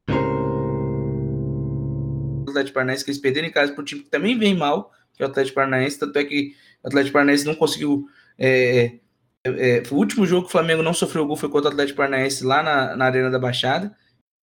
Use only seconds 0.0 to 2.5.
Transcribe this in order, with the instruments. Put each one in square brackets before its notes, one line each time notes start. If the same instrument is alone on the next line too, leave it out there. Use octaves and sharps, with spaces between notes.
[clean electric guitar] C#2 A2 C3 C#4 A#4 C5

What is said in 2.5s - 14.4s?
o Atlético Paranaense, que eles perderam em casa para time que também vem mal, que é o Atlético Paranaense, tanto é que o Atlético Paranaense não conseguiu. É, é, o último jogo que o Flamengo não sofreu gol foi contra o Atlético Paranaense lá na, na Arena da Baixada.